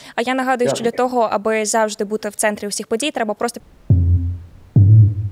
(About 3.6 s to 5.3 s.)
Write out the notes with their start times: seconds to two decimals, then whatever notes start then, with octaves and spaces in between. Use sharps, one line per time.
3.90 F2
4.76 G2
4.89 A2
5.02 G2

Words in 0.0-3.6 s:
А я нагадую, що для того, аби завжди бути в центрі усіх подій, треба просто